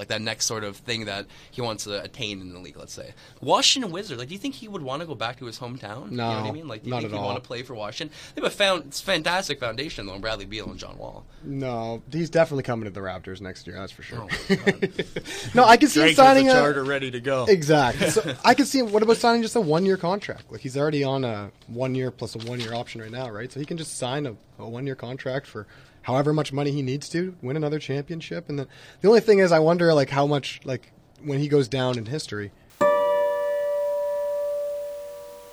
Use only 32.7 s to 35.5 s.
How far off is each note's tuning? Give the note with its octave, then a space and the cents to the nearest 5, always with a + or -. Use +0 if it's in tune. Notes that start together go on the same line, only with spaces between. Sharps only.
B4 -30 D5 -20